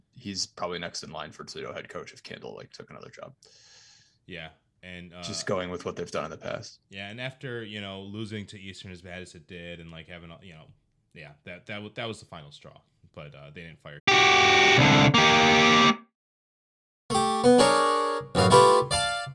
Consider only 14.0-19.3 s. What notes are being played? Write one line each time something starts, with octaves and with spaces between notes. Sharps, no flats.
F#4 G4
C2 D3
A#3 G4
A3 G4
B3
D4 G#4 A#4 C#5
A1 F#2 E3 F5
A3 E4 F4 G4 B4 E5
D5 F5 A5